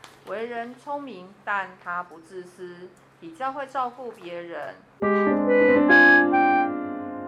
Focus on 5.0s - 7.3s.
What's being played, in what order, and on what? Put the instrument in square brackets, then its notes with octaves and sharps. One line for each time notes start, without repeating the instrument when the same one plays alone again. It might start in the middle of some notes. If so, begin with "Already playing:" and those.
[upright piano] G#3 [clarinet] G4
[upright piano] D4
C4
[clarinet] B4
[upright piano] D4
C4
D4
[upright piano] F4 [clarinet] G#5
[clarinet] G5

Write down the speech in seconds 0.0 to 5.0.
为人聪明，但他不自私，比较会照顾别人，